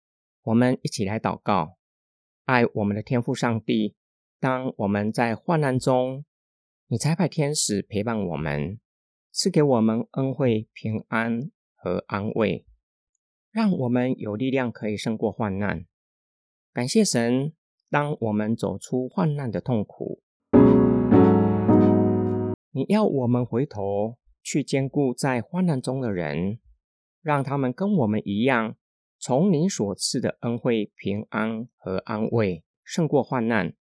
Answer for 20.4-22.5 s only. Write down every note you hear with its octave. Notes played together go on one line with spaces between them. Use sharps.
C#2 B2 F#3 C#4 G#4
G#2 F#3 C#4 F#4 A4
G#2 F#3 B3 D#4 G#4